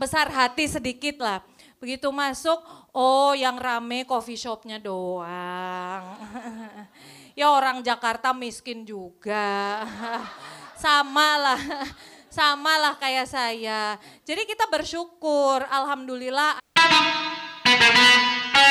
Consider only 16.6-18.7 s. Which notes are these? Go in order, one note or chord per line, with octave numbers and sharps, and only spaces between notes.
E4
D#4
B3
A#3
B3
C#4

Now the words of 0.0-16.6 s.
besar hati sedikit lah. Begitu masuk, oh yang rame coffee shopnya doang. Ya orang Jakarta miskin juga. Sama lah, sama lah kayak saya. Jadi kita bersyukur, alhamdulillah